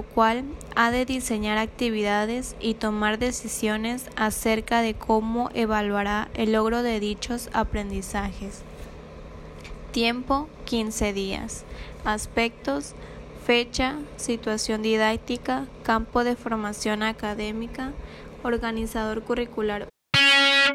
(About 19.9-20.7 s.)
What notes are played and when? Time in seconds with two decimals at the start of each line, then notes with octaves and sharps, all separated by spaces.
20.15 C#4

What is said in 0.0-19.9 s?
cual ha de diseñar actividades y tomar decisiones acerca de cómo evaluará el logro de dichos aprendizajes. Tiempo 15 días. Aspectos fecha, situación didáctica, campo de formación académica, organizador curricular